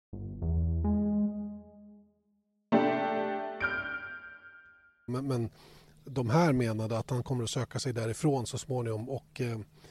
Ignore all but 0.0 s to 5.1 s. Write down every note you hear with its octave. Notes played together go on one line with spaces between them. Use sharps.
G1
E2
G#3
A3 D4 G4
F6 G6 D7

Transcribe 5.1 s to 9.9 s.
Men, men de här menade att han kommer att söka sig därifrån så småningom och eh,